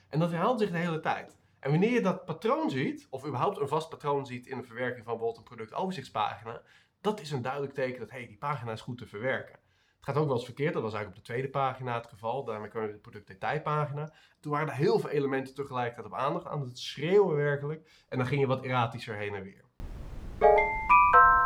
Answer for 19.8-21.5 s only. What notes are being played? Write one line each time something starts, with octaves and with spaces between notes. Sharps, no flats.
G#4 A4 D5 D#5 F5 G#5
A5 C7
B5 D6 D7 D#7
B4 F5 A#5 C6 E6 G6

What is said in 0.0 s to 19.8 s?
En dat herhaalt zich de hele tijd. En wanneer je dat patroon ziet, of überhaupt een vast patroon ziet in de verwerking van bijvoorbeeld een productoverzichtspagina, dat is een duidelijk teken dat hey, die pagina is goed te verwerken. Het gaat ook wel eens verkeerd, dat was eigenlijk op de tweede pagina het geval. Daarmee we de productdetailpagina. Toen waren er heel veel elementen tegelijkertijd op aandacht aan het schreeuwen werkelijk. En dan ging je wat erratischer heen en weer.